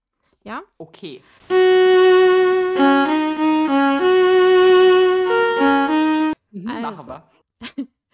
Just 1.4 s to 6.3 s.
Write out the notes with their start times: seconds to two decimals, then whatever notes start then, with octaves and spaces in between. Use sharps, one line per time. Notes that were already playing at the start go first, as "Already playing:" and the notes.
1.51 F#4
2.77 C#4
3.08 D#4
3.39 D#4
3.70 C#4
4.02 F#4
5.27 A#4
5.58 C#4
5.90 D#4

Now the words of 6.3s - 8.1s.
Mhm, also, machen wir.